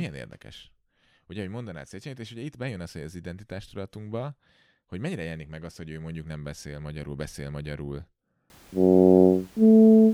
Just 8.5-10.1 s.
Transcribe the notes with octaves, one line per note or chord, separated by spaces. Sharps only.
F#2
A3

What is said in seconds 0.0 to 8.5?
Milyen érdekes. Ugye, hogy mondanád Széchenyit, és ugye itt bejön az, hogy az identitástudatunkba, hogy mennyire jelenik meg az, hogy ő mondjuk nem beszél magyarul, beszél magyarul,